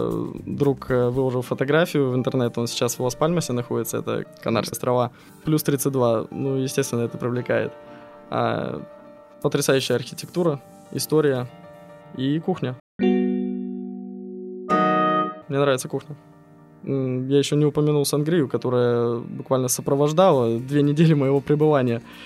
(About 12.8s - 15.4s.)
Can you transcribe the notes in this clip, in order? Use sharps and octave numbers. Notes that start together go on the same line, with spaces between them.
G3 B3 F#4
D#3 F#3 A3 D#5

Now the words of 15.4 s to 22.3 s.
Мне нравится кухня. Я еще не упомянул сангрию, которая буквально сопровождала две недели моего пребывания.